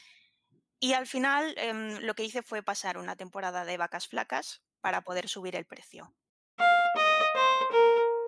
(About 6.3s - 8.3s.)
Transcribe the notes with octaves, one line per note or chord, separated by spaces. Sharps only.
F5
D#5
C5
A#4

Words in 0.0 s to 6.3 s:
Y al final em, lo que hice fue pasar una temporada de vacas flacas para poder subir el precio.